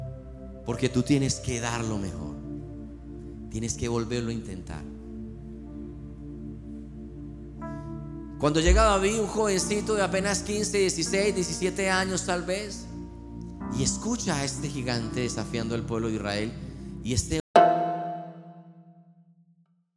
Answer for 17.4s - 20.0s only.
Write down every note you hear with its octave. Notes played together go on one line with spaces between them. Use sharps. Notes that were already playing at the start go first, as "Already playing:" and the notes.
E3 F3